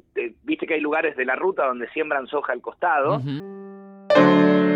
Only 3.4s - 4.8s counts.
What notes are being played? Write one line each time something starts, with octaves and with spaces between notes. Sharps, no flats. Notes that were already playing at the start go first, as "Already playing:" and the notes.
Already playing: G3
D5
D3 F#3 A3 D4 C5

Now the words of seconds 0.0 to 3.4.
eh, viste que hay lugares de la ruta donde siembran soja al costado,